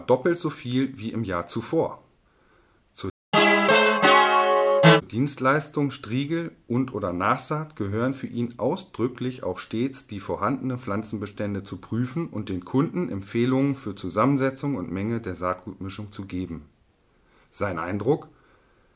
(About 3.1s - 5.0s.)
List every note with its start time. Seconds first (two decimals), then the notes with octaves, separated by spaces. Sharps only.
3.33 G3 E4
3.68 G#3 C5
4.02 G#3 C#4 F#4
4.83 D#3 E3 A3